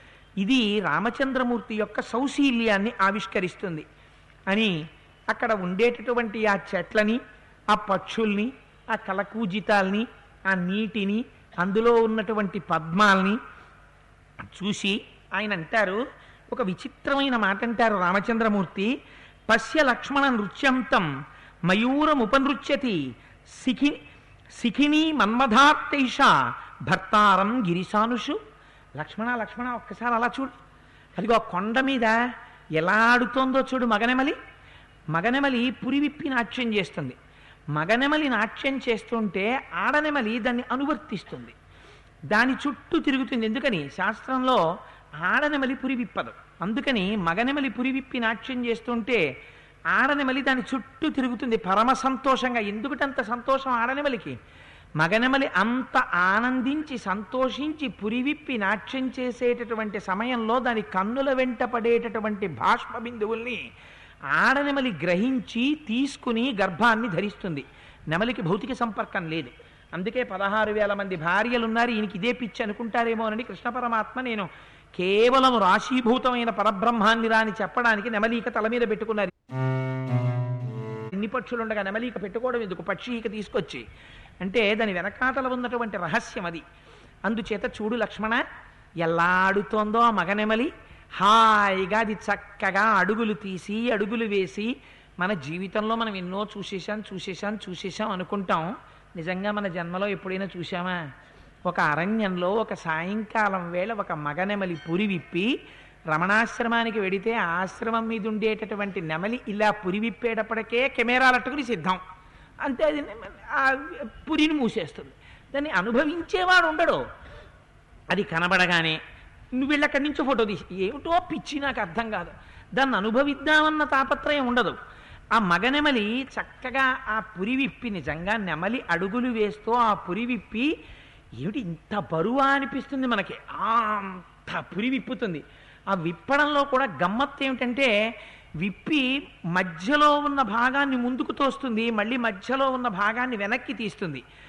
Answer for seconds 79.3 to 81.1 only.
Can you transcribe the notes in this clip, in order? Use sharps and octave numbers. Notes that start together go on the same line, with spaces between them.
C3
B2
A2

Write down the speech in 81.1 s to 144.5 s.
ఇన్ని పక్షులు ఉండగా నెమలీక పెట్టుకోవడం ఎందుకు? పక్షీక తీసుకొచ్చి. అంటే దాని వెనకాతల ఉన్నటువంటి రహస్యం అది. అందుచేత చూడు లక్ష్మణ ఎలా ఆడుతోందో ఆ మగనెమలి హాయిగా అది చక్కగా అడుగులు తీసి అడుగులు వేసి మన జీవితంలో మనం ఎన్నో చూసేసాం చూసేసాం చూసేసాం అనుకుంటాం. నిజంగా మన జన్మలో ఎప్పుడైనా చూసామా ఒక అరణ్యంలో ఒక సాయంకాలం వేళ ఒక మగనెమలి పురి విప్పి రమణాశ్రమానికి వెడితే ఆశ్రమం మీద ఉండేటటువంటి నెమలి ఇలా పురివిప్పేటప్పటికే కెమెరాలట్టుకుని సిద్ధం. అంతే అది ఆ పురిని మూసేస్తుంది. దాన్ని అనుభవించేవాడు ఉండడు. అది కనబడగానే నువ్వు వెళ్ళి అక్కడి నుంచి ఫోటో తీసి ఏమిటో పిచ్చి నాకు అర్థం కాదు. దాన్ని అనుభవిద్దామన్న తాపత్రయం ఉండదు. ఆ మగనెమలి చక్కగా ఆ పురి విప్పి నిజంగా నెమలి అడుగులు వేస్తూ ఆ పురి విప్పి ఏమిటి ఇంత బరువా అనిపిస్తుంది మనకి? అంత పురి విప్పుతుంది ఆ విప్పడంలో కూడా గమ్మత్తు ఏమిటంటే విప్పి మధ్యలో ఉన్న భాగాన్ని ముందుకు తోస్తుంది మళ్ళీ మధ్యలో ఉన్న భాగాన్ని వెనక్కి తీస్తుంది.